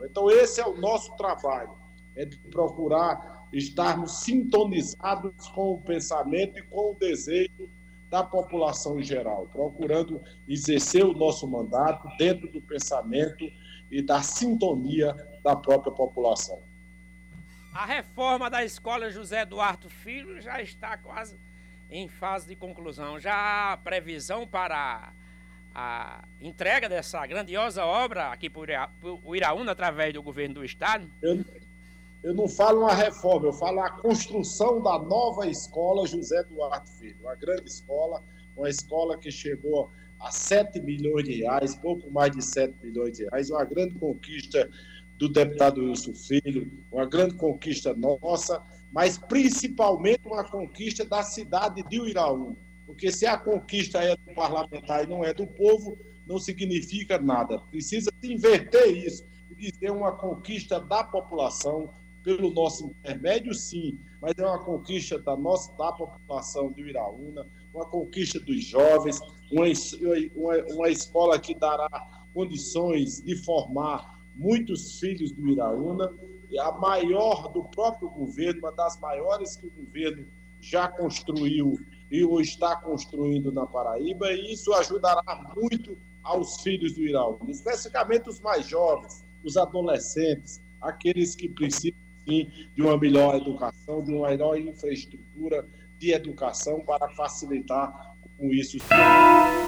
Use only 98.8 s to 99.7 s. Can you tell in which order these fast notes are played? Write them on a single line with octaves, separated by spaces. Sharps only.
E5 D#4 F4 B4